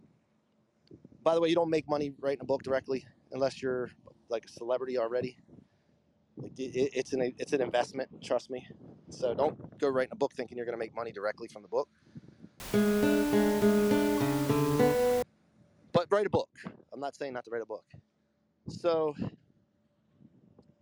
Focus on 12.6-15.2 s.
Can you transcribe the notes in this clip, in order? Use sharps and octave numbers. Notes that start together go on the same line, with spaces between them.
G#3
D4
G#3
G#3
D4
C#3
D3
B3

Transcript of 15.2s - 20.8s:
But write a book. I'm not saying not to write a book. So